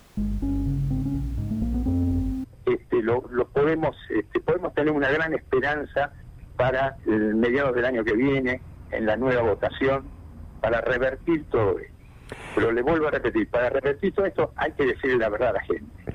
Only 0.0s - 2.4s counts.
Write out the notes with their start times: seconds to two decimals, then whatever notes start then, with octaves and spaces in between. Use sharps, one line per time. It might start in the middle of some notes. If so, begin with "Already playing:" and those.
0.17 G1 G#3
0.42 G1 C#4
0.66 C#3
0.90 G#2 C4
1.05 C#4
1.14 A#1
1.38 G#2
1.51 A3
1.61 A#1 A#3
1.74 B3
1.86 F2 C4
2.10 G1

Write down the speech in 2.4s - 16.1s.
este, lo, podemos este, podemos tener una gran esperanza para el mediados del año que viene en la nueva votación para revertir todo esto. Pero le vuelvo a repetir, para revertir todo esto hay que decirle la verdad a la gente.